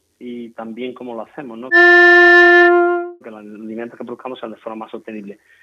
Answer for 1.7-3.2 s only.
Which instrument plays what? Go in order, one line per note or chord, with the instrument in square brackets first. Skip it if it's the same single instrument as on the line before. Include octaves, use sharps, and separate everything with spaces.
[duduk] F4 [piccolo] A6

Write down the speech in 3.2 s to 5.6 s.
que los alimentos que produzcamos sean de forma más sostenible.